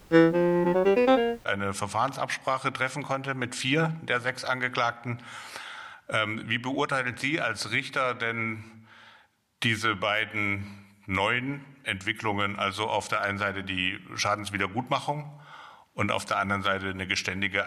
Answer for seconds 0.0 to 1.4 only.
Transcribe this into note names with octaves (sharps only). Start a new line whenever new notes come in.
E3
F3
F3
F#3
G3
B3
C4
A#3